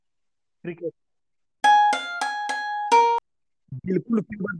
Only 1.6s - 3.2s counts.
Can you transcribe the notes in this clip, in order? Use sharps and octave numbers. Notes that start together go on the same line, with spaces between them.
G#5
F5
G#5
G#5
A#4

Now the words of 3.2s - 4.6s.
बिल्कुल